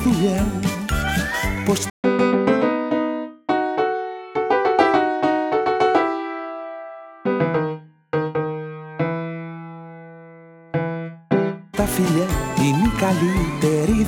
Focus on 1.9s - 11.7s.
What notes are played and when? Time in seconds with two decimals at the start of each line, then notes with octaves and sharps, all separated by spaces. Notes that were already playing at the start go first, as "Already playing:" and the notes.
2.04 G3 B3
2.19 G3 B3
2.32 G3 B3
2.47 A3 C4
2.61 B3 D#4
2.91 B3 D#4
3.49 D#4 F#4
3.77 F#4 A4
4.35 F#4 A4
4.50 G4 B4
4.65 F#4 A4
4.79 E4 G4
4.94 D#4 F#4
5.22 D#4 F#4
5.52 F#4 A4
5.66 F#4 A4
5.80 F#4 A4
5.95 E4 G4
7.25 G3 B3
7.40 E3
7.54 D#3
8.13 D#3
8.35 D#3
8.99 E3
10.74 E3
11.31 E3 G3